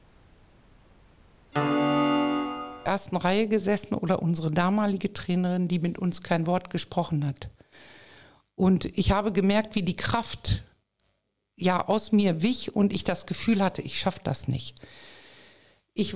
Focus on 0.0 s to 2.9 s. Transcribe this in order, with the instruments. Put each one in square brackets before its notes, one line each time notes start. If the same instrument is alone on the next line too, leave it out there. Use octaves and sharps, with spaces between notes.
[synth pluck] D3 [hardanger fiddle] B3 F5 [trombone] D4 [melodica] F#4 G#4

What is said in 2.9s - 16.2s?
ersten Reihe gesessen oder unsere damalige Trainerin, die mit uns kein Wort gesprochen hat. Und ich habe gemerkt, wie die Kraft ja aus mir wich und ich das Gefühl hatte, ich schaffe das nicht. Ich